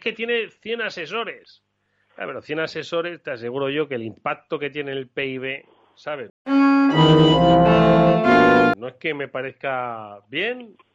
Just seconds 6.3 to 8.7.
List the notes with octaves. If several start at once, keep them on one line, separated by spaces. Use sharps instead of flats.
C#4
E2 D#3 D#4 B5
C2 E3 F3
A3
A#1 B2 B3 F4